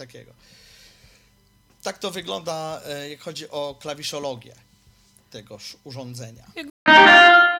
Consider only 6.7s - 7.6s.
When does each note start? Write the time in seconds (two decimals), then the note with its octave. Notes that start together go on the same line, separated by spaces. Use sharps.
6.88 D#4
6.97 G4
7.07 F4